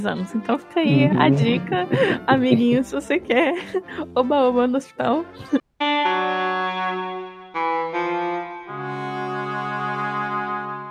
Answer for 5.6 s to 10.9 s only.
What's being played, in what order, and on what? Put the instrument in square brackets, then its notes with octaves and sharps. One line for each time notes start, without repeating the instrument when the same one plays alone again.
[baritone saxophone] D4
F#3
E3
F3
[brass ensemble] C#3 F#4 [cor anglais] G#3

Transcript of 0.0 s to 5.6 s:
anos. Então fica aí a Uhum. dica, amiguinho, se você quer oba-oba no hospital,